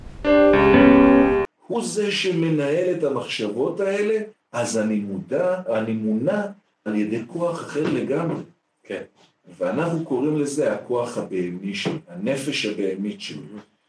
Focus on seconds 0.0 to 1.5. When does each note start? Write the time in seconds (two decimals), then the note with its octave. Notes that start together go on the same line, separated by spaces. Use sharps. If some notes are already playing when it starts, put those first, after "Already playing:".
0.25 D4 G4 C5
0.53 C#2
0.74 B3 C#4 G4